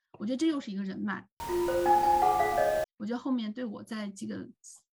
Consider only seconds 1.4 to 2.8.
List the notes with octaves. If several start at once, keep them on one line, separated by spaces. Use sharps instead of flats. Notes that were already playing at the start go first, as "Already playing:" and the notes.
Already playing: A#5
F4
C5
D#4 G#5
D#4 G#5
G#4 F#5
G#4 F5
C#5 D#5